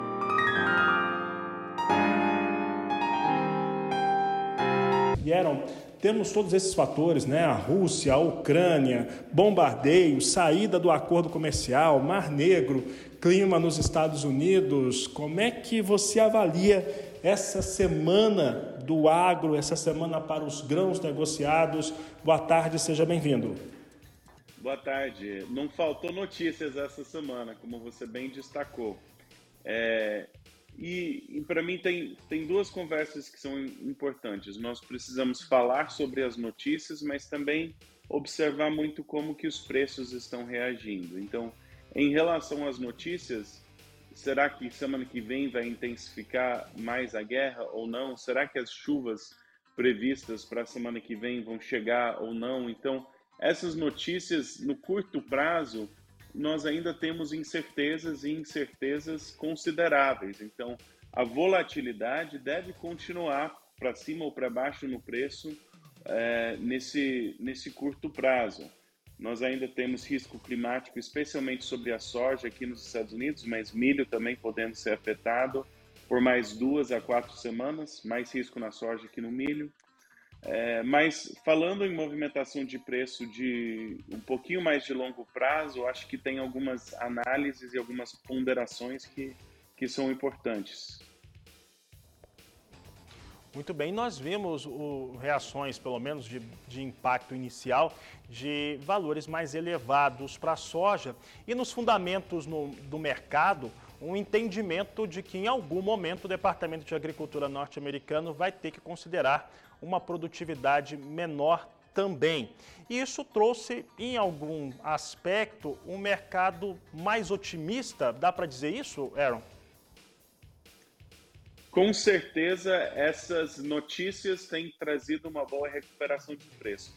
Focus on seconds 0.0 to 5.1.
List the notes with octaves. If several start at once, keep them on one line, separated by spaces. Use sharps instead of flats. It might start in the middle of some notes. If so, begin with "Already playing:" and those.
Already playing: A#2 G3 C4 D#4 D6
D6
D#6
A#6
G#6
G2 F3 C4 G6
F6
D#6
D6
A#5
G2 F3 G#3 D4 F4 G#5
G#5
A#5
G5
D#3 G3 C4 G#5
G5
C3 G3 C4 F4 G#5
G#5
A#5